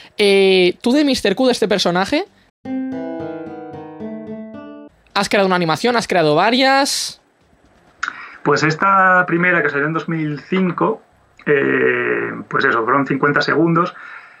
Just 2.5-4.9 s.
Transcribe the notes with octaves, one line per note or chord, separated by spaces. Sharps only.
C4
E3
D#3
B3
D#3
A3
A3
D4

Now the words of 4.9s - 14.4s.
has creado una animación, has creado varias... Pues esta primera que salió en 2005, eh, pues eso, fueron 50 segundos.